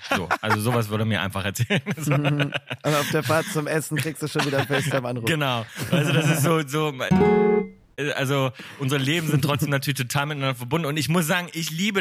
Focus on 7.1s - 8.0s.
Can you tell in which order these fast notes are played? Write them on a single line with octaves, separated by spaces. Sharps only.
F#3 A#3 G#4 A3